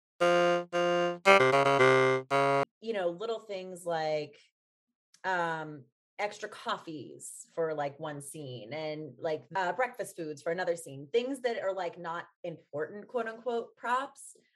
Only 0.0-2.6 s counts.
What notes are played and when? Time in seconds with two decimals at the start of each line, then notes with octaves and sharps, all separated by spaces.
0.21 F3
0.73 F3
1.26 G3
1.40 C3
1.52 C#3
1.65 C#3
1.79 C3
2.31 C#3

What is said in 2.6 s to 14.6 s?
you know, little things like um extra coffees for like one scene and like uh, breakfast foods for another scene things that are like not important quote unquote props